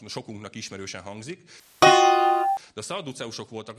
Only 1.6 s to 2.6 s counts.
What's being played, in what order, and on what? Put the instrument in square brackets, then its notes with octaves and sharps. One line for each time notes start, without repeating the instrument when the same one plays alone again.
[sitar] F4 D#5 [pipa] F#4 [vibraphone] G5